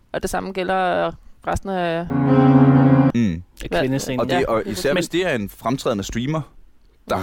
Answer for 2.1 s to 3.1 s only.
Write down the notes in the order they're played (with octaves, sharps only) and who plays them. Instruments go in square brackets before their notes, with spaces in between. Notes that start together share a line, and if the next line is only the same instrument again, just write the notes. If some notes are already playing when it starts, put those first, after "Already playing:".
Already playing: [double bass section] E2 C#3
C4
C4